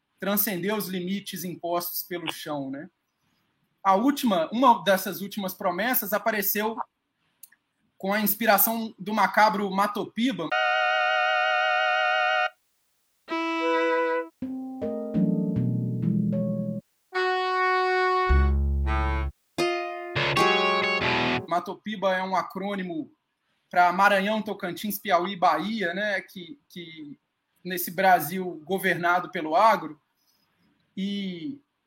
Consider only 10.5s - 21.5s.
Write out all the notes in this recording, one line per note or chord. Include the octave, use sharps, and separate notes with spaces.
D#5 F#5 F6
E4
B4
C4
A3 A#4 D#5
E3 F#3 G3 A3 C#4 D4
B2
E3 F3 G3 G#3
C#5
F#4
C#2
A2
F4 D#5
C#2 D3
F#3 G#3 G4 C#5
C#5
E2 B2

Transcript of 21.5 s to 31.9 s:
Matopiba é um acrônimo para Maranhão, Tocantins, Piauí, Bahia, né, que, que nesse Brasil governado pelo agro, e